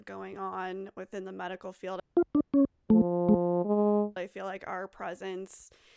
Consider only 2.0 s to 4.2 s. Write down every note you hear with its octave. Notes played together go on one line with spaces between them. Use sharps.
F4
D4
C#4
F3 A3
G#3
G#3